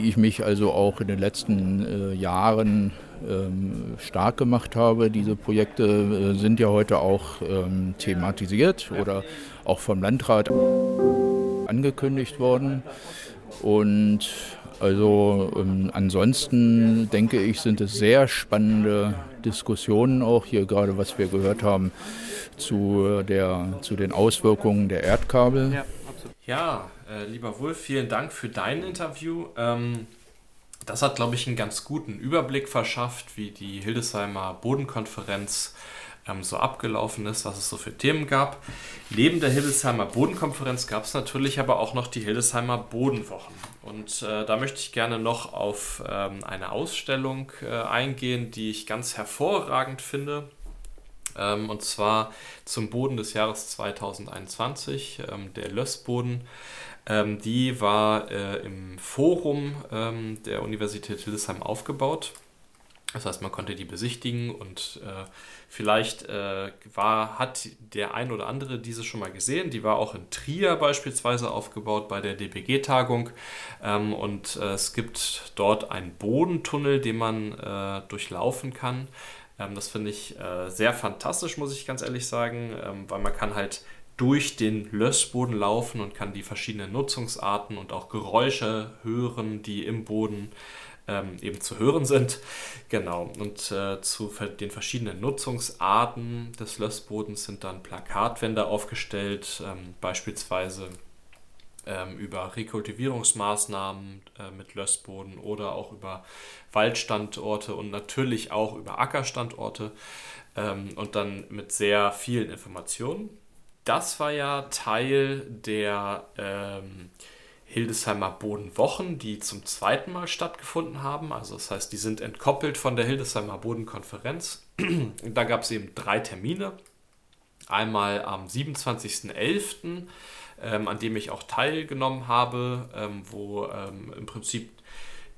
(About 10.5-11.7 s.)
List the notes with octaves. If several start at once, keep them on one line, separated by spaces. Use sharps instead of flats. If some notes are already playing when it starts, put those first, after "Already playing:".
Already playing: C3 G3 B3 C5
C3 G3 B3 G4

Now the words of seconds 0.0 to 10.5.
ich mich also auch in den letzten äh, Jahren ähm, stark gemacht habe. Diese Projekte äh, sind ja heute auch thematisiert oder auch vom Landrat